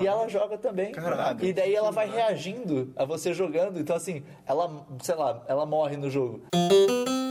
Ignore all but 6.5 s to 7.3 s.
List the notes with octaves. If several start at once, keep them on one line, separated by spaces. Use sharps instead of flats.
F3
G3
B3
C4